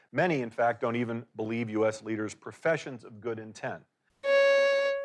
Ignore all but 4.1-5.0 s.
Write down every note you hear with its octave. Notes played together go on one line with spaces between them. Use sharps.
C#5